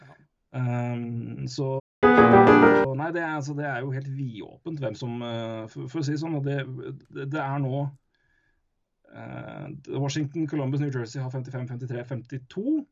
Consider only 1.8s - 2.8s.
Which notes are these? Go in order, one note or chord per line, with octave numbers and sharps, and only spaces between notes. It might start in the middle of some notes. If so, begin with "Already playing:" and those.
B3 G#4
A#2 G#4
G3 G4
D4 G#4
G3 A#4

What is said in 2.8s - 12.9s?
nei, det er, altså, det er jo helt vidåpent hvem som eh, for, for å si det sånn, det, det, er nå uh, Washington, Columbus, New Jersey har 55, 53, 52